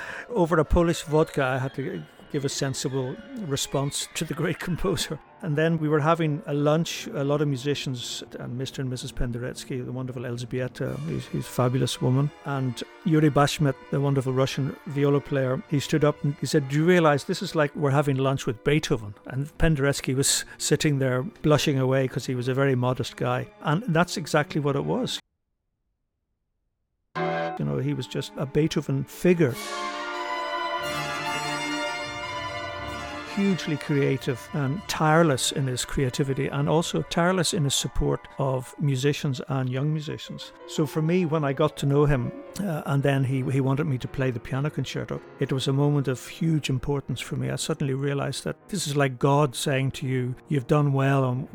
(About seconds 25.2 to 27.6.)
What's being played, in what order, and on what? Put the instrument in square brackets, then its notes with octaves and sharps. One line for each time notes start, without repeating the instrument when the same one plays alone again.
[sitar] E2 [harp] E4 F#4 C6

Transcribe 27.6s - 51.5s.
You know, he was just a Beethoven figure. Hugely creative and tireless in his creativity and also tireless in his support of musicians and young musicians. So for me, when I got to know him uh, and then he, he wanted me to play the piano concerto, it was a moment of huge importance for me. I suddenly realized that this is like God saying to you, You've done well and